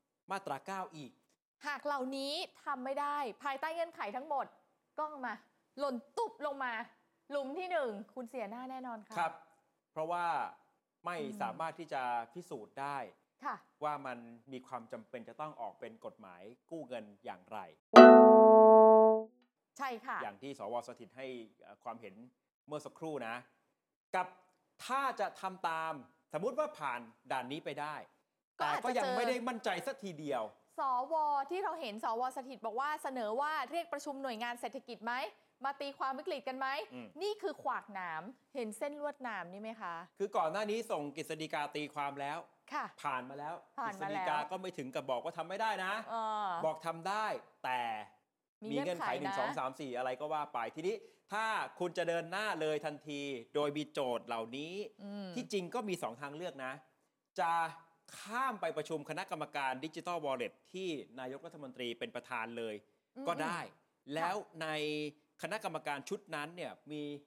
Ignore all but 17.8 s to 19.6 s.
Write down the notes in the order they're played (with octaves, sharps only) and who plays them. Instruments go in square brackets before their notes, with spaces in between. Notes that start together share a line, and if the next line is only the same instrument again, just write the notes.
[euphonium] A3 [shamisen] B3 F#4 E5